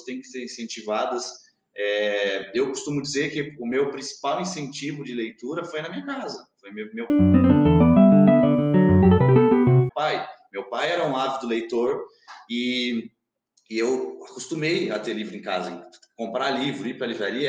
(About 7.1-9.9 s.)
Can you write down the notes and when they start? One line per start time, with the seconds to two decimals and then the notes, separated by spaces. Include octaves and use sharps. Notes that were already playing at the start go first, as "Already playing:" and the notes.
Already playing: D4
7.19 F#2
7.34 B3 C4
7.44 C4
7.49 D3 D4
7.65 E2 A4
7.80 B3 D5
7.96 G3 E5
8.12 D3
8.27 B3 E5
8.43 D3 D5
8.58 D3
8.74 F#3
8.89 F#2
9.03 F#2 G4
9.11 A4
9.20 C3 B4
9.29 G4
9.36 B3 A4
9.51 B3 G4
9.67 C3 F#4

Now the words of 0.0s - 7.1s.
têm que ser incentivadas é, eu costumo dizer que o meu principal incentivo de leitura foi na minha casa, foi meu, meu